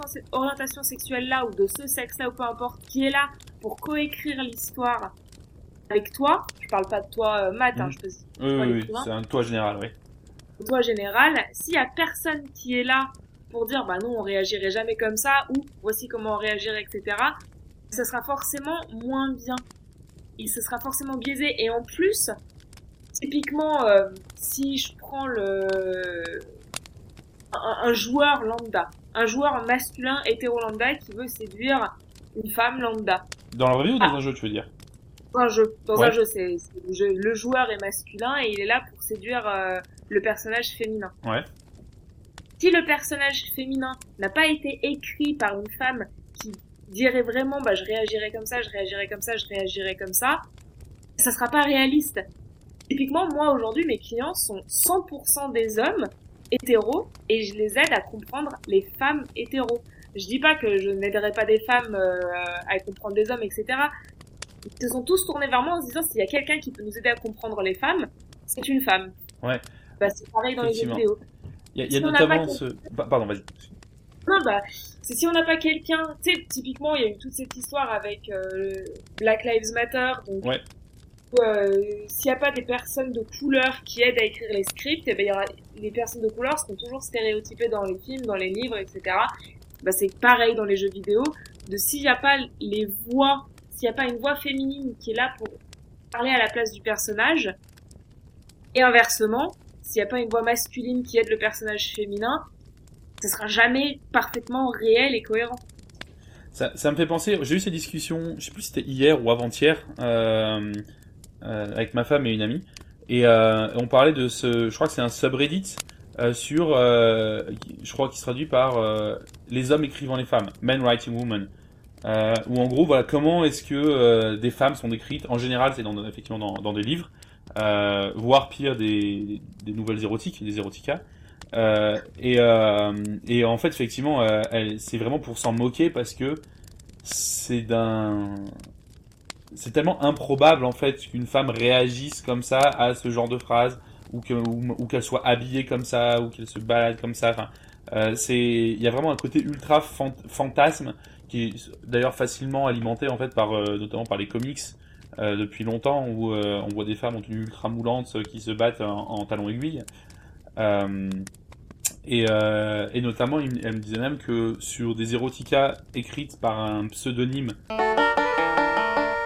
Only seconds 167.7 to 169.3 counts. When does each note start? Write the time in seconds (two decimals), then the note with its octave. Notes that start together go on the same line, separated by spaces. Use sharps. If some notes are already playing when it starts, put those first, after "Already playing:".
Already playing: A3
167.78 F#4 A4
167.97 D4 A#4
168.17 D4 A#4
168.24 B4
168.32 A#4
168.38 E3
168.57 D4
168.77 A3
168.97 D4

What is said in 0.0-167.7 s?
orientation sexuelle-là ou de ce sexe-là ou peu importe qui est là pour coécrire l'histoire avec toi, je parle pas de toi, euh, Matt, hein, mmh. je te dis. Oui, oui, oui. c'est un toi général, oui toi général, s'il y a personne qui est là pour dire bah non on réagirait jamais comme ça ou voici comment on réagirait etc. Ce sera forcément moins bien et ce sera forcément biaisé et en plus typiquement euh, si je prends le un, un, joueur lambda, un joueur masculin hétéro lambda qui veut séduire une femme lambda. Dans la vraie vie ou dans ah. un jeu tu veux dire? Dans un jeu, dans ouais. un jeu c'est le joueur est masculin et il est là pour séduire euh, le personnage féminin. Ouais. Si le personnage féminin n'a pas été écrit par une femme qui dirait vraiment bah je réagirais comme ça, je réagirais comme ça, je réagirais comme ça, ça sera pas réaliste. Typiquement moi aujourd'hui mes clients sont 100% des hommes hétéros et je les aide à comprendre les femmes hétéros. Je dis pas que je n'aiderai pas des femmes euh, à comprendre des hommes, etc. Ils se sont tous tournés vers moi en se disant s'il y a quelqu'un qui peut nous aider à comprendre les femmes, c'est une femme. Ouais. Bah, c'est pareil dans les jeux vidéo. Il y a, y a si notamment ce... Pardon, vas-y. Non, bah, c'est si on n'a pas quelqu'un, tu sais, typiquement, il y a eu toute cette histoire avec euh, Black Lives Matter, donc, ouais. euh, s'il n'y a pas des personnes de couleur qui aident à écrire les scripts, eh ben, y aura, les personnes de couleur seront toujours stéréotypées dans les films, dans les livres, etc. Bah, c'est pareil dans les jeux vidéo, de s'il n'y a pas les voix, s'il n'y a pas une voix féminine qui est là pour parler à la place du personnage, et inversement, s'il n'y a pas une voix masculine qui aide le personnage féminin, ce sera jamais parfaitement réel et cohérent. Ça, me fait penser, j'ai eu ces discussions, je sais plus si c'était hier ou avant-hier, euh, euh, avec ma femme et une amie, et euh, on parlait de ce, je crois que c'est un subreddit sur, je crois qu'il se traduit par les hommes écrivant les femmes, men writing women. Euh, où en gros, voilà, comment est-ce que euh, des femmes sont décrites? En général, c'est dans, effectivement dans, dans des livres, euh, voire pire des, des nouvelles érotiques, des éroticas. Euh, et, euh, et en fait, effectivement, euh, c'est vraiment pour s'en moquer parce que c'est d'un, c'est tellement improbable en fait qu'une femme réagisse comme ça à ce genre de phrase ou que ou, ou qu'elle soit habillée comme ça ou qu'elle se balade comme ça. Enfin, c'est, il y a vraiment un côté ultra fant fantasme qui est d'ailleurs facilement alimenté en fait par euh, notamment par les comics euh, depuis longtemps où euh, on voit des femmes en tenue ultra moulante euh, qui se battent en, talons aiguilles. Euh, et, et, notamment, elle me disait même que sur des éroticas écrites par un pseudonyme